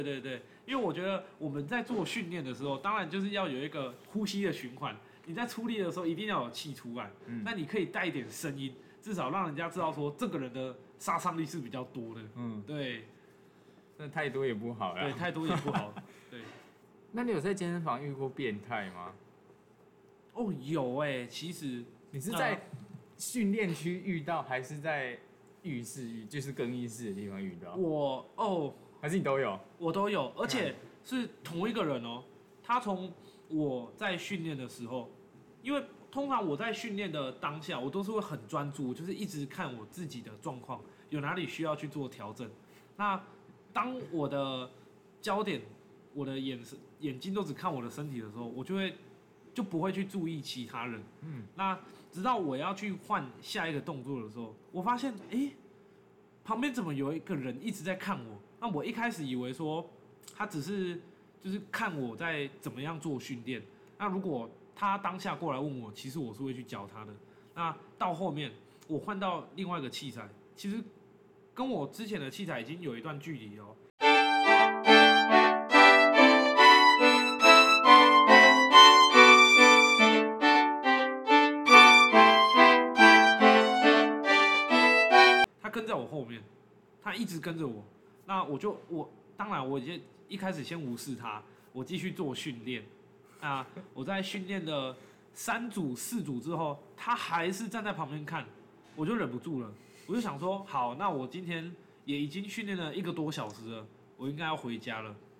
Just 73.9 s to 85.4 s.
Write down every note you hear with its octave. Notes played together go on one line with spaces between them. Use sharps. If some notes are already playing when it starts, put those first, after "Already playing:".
D4 A4 G5
A3 E4 G4
A3 D4 A4 G5
A3 D4 F#4
B3 D4 G4 E5
C4 E4 A4 D5
D4 F#4 A4 B5
B3 D4 A4 E6
A3 C4 E4 E6
B3 D4 A4 C6
A3 C4 F#4 B5
D4 F#4 A4 C6
B3 F#4 A4 D6
B3 D4 A4
A3 D4 A4
D4 F#4 A4
C4 G4
D4 A4
B3 F#4 A4 D6
A3 E4 G4 C6
B3 E4 G4
A3 E4 G4 G5
A3 C4 G4 F#5
A3 D4 A4
D4 G4 D5
B3 E4 A4 E5
B3 F#4 G5